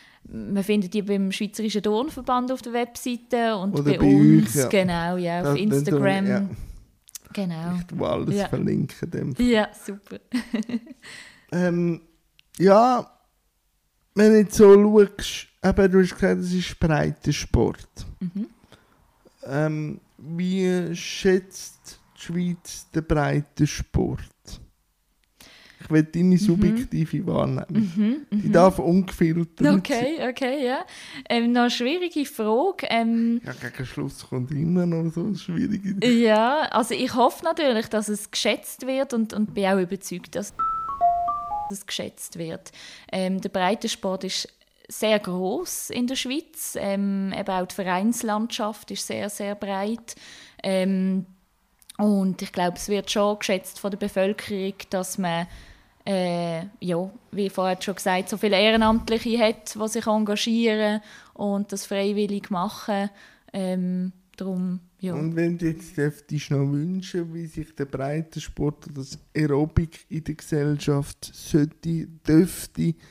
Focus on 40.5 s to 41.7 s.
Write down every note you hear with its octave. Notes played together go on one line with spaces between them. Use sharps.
E6
C#6
F5
D6
G#5